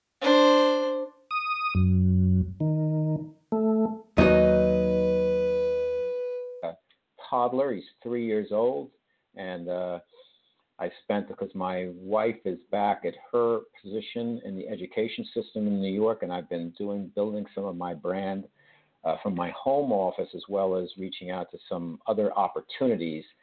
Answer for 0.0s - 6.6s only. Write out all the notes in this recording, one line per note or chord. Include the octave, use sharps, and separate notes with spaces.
D4 C5
D#6
F#2
D#3
A3
D#2 F#3 D#4 B4 D#5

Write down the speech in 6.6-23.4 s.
a toddler. He's three years old, and uh, I spent because my wife is back at her position in the education system in New York, and I've been doing building some of my brand uh, from my home office as well as reaching out to some other opportunities.